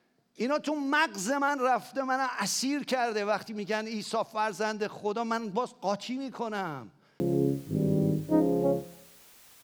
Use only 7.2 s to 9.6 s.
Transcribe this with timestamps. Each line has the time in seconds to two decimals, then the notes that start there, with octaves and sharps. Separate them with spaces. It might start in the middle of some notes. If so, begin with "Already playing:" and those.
Already playing: C#2 C#3 F3
7.67 G#1 G2 D#3 G3
8.29 C#2 C#3 F3 D#4
8.60 C#4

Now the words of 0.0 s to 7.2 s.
اینا تو مغز من رفته من اسیر کرده. وقتی میگن عیسی فرزند خدا من باز قاطی می‌کنم.